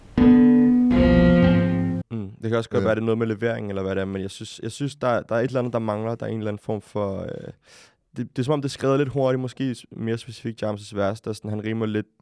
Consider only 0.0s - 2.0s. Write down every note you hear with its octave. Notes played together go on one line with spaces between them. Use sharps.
D3 B3
E1 C2 F3 A#3
G#2 C4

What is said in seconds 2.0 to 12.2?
Mm. Det kan også godt Øh. være, det er noget med levering, eller hvad det er, men jeg synes, jeg synes der, der er et eller andet, der mangler. Der er en eller anden form for... Øh, det, det er som om, det er skrevet lidt hurtigt, måske mere specifikt Jams' vers, der sådan, han rimer lidt